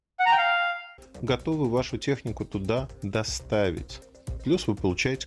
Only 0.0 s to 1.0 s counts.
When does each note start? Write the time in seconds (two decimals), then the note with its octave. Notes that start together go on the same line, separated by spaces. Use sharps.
0.20 F#5
0.26 A#5
0.32 G5
0.38 F5